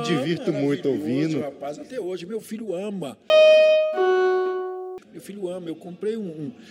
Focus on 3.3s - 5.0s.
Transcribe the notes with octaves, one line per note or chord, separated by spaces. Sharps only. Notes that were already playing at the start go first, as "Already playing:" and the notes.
Already playing: D#5
F#4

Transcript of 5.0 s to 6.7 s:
Meu filho ama. Eu comprei um, um